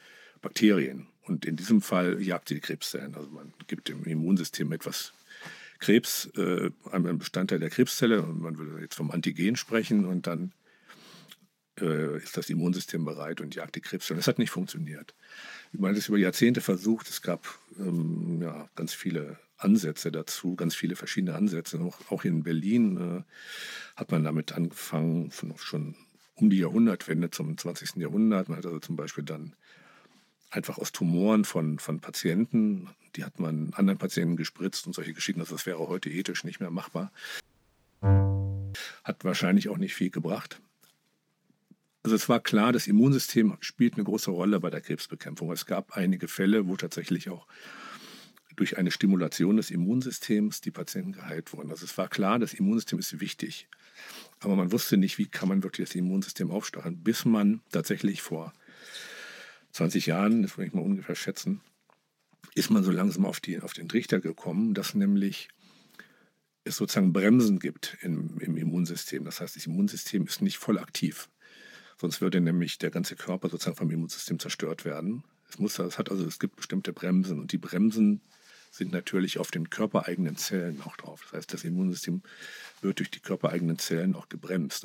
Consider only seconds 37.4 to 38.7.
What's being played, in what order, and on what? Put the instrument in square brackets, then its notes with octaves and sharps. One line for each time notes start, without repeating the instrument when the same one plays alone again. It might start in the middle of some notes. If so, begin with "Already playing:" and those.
[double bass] G2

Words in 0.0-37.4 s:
Bakterien. Und in diesem Fall jagt sie die Krebszellen. Also man gibt dem Immunsystem etwas Krebs, äh, einen Bestandteil der Krebszelle, und man würde jetzt vom Antigen sprechen, und dann äh, ist das Immunsystem bereit und jagt die Krebszellen. Das hat nicht funktioniert. Ich meine, das über Jahrzehnte versucht. Es gab ähm, ja, ganz viele Ansätze dazu, ganz viele verschiedene Ansätze. Auch, auch in Berlin äh, hat man damit angefangen, von, schon um die Jahrhundertwende zum 20. Jahrhundert. Man hat also zum Beispiel dann einfach aus Tumoren von, von Patienten. Die hat man anderen Patienten gespritzt und solche Geschichten. Also das wäre heute ethisch nicht mehr machbar.